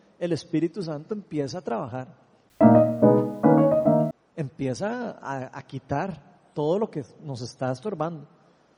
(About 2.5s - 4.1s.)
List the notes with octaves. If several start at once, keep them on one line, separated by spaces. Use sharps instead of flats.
A#2 A#3 D#4 E5
D#5
B2 G#3 B3 D#4
D#3 A#3 C#4 B4
C#5
D#5
D#3 A#3 D#4 E5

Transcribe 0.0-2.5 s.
el Espíritu Santo empieza a trabajar